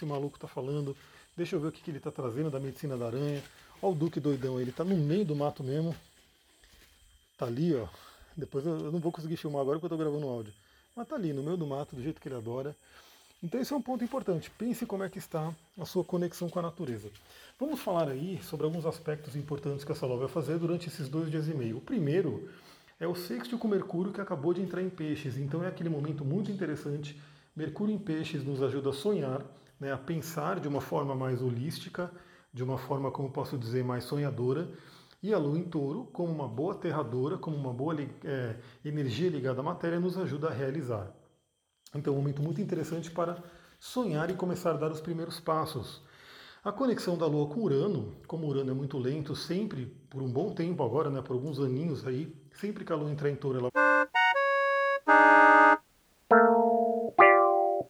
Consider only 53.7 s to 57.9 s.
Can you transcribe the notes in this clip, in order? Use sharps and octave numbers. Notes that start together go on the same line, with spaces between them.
D4 C5
F#5 A#5
C#5
D4 D#4 G#4
A3 A#3
F4 G4 D5